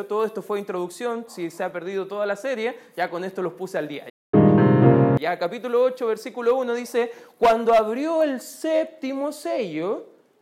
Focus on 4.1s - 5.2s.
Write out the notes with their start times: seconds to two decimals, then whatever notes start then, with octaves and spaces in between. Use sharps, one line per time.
4.33 G2 A#2 D#3 G#3
4.58 C3
4.82 C#3 G3 A#3 C#4 F4